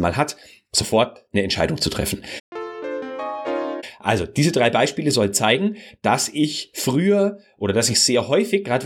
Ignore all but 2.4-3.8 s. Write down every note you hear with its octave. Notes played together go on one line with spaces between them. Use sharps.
F4 A4
D4 C5
C4
D#5 G#5 C#6
C#4 D#4 F4 A#4 C#5